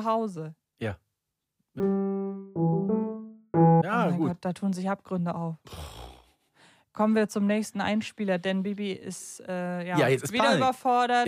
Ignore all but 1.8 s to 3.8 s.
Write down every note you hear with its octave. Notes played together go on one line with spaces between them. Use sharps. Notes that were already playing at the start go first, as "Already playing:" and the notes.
Already playing: G3
E3
G3
A3
E3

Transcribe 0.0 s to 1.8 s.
Hause. Ja. oh